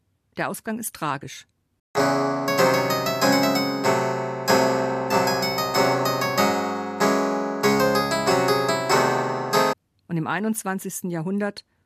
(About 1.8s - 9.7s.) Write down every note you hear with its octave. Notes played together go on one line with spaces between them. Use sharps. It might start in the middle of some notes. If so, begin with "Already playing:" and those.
E2 C#3 E3
C#5
C3 D#3 F#3 C#4 C5
C#5
D#5
E5
F#2 C#3 G#3 C4 G#5
F#5
E5
F#5
C3 F#3 A3
C2 C3 F#3 A3 C4 G#5
C2 C3 F#3 A5
G#5
F#5
D#5
E2 C3 F#3 C#4 F#5
D#5
C#5
G#2 F#3 C#4 D#5
F#2 E3 G#3 C#4
C#2 C#3 G#3 C#4 C#5
C5
G#4
E4
C3 F#3 C#4 F#4
G#4
E4
E2 C3 D#3 A3 C4 F#4
D#3 A3 C4 G#4